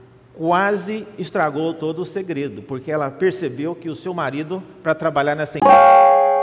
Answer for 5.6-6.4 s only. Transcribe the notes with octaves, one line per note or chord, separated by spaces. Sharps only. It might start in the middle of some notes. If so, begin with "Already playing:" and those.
G#4 C#5 F5 G5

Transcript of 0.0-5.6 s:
quase estragou todo o segredo, porque ela percebeu que o seu marido, para trabalhar nessa